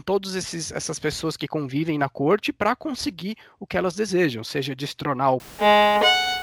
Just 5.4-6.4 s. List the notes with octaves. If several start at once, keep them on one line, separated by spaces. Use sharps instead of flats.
G#3
F#5